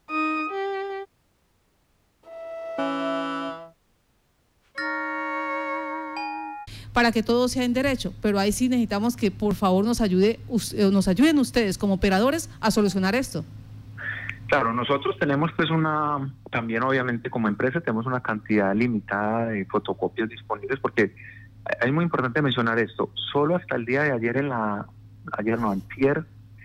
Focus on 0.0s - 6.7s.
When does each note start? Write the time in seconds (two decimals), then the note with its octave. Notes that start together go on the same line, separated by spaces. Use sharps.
0.10 D#4 D#6
0.50 G4
2.30 E5
2.78 E3 C#4
4.78 D#4 C#5 F6 A6 A#6
6.17 G#5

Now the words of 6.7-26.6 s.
para que todo sea en derecho. Pero ahí sí necesitamos que por favor nos, ayude, nos ayuden ustedes como operadores a solucionar esto. Claro, nosotros tenemos pues una, también obviamente como empresa tenemos una cantidad limitada de fotocopias disponibles porque es muy importante mencionar esto, solo hasta el día de ayer en la, ayer no, antier,